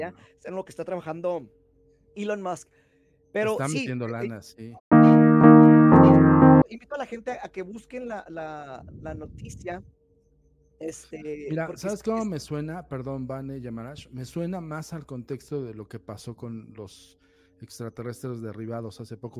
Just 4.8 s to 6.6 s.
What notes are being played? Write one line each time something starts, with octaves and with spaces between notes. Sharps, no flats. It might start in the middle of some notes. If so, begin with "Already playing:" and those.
D#3 A#3 D#4
D#3 A#3 D#4
F2 D#3 C4
D#3 C4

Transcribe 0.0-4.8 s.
allá, es en lo que está trabajando Elon Musk. Pero Está sí, metiendo eh, lana, sí.